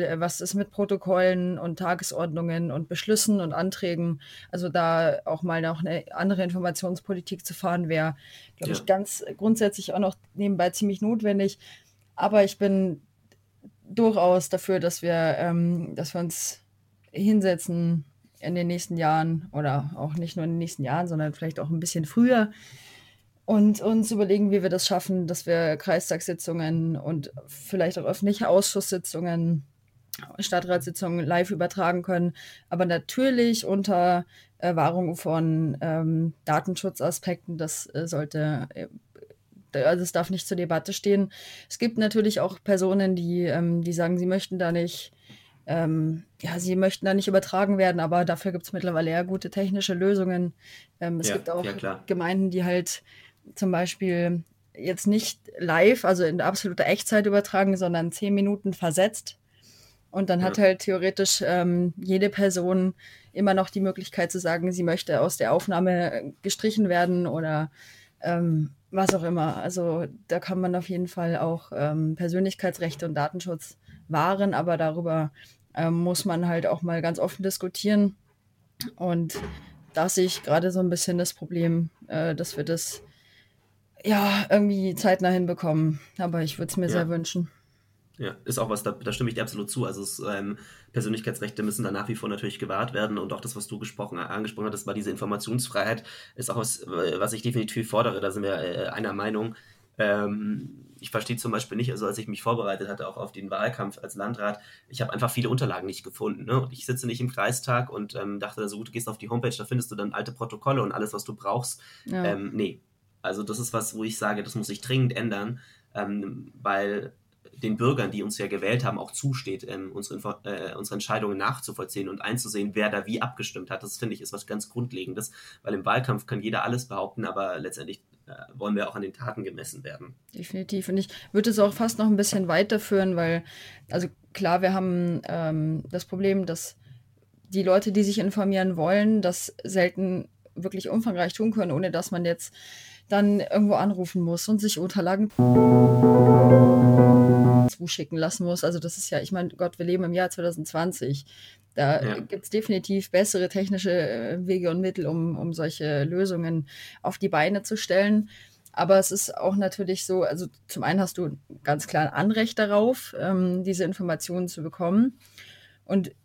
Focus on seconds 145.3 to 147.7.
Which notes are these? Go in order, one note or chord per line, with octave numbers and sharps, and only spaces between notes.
B2
B2 A4
B2
B2
B2 A4
B4
B2
A4
B2 C5
B2 C5
B2
B2
B2 B4
B2
B2
B2